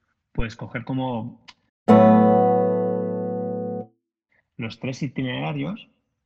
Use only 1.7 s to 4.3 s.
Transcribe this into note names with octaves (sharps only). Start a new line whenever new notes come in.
A2 F#3 A3 B3 B4